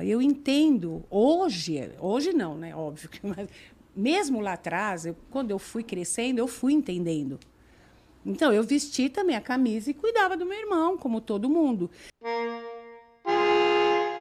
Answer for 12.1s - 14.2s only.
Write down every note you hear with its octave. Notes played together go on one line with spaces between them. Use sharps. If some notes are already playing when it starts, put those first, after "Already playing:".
A#3
F4 G#4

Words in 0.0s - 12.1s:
Eu entendo. Hoje, hoje não, né? Óbvio que, mas mesmo lá atrás, eu- quando eu fui crescendo, eu fui entendendo. Então, eu vesti também a camisa e cuidava do meu irmão, como todo mundo.